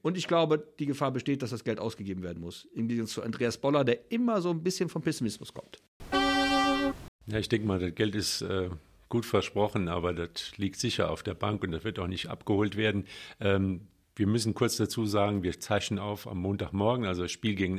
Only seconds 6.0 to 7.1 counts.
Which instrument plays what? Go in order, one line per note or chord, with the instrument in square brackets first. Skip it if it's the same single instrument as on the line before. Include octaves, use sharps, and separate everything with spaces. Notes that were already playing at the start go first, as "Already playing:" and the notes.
[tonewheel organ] C#4 [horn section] G4